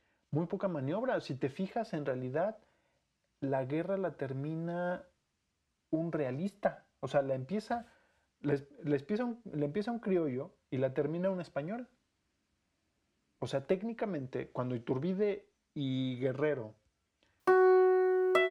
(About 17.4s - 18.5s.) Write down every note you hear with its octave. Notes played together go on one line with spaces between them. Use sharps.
F#4
E5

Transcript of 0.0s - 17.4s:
muy poca maniobra. Si te fijas, en realidad, la guerra la termina un realista. O sea, la empieza, empieza un, empieza un criollo y la termina un español. O sea, técnicamente, cuando Iturbide y Guerrero